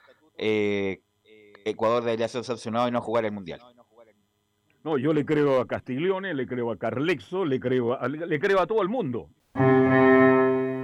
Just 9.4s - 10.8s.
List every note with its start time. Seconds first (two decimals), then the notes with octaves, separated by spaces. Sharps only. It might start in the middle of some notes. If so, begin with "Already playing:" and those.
9.56 C3
9.89 C3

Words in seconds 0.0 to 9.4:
eh, Ecuador debería ser sancionado y no jugar el Mundial. No, yo le creo a Castiglione, le creo a Carlexo, le creo a, le creo a todo el mundo.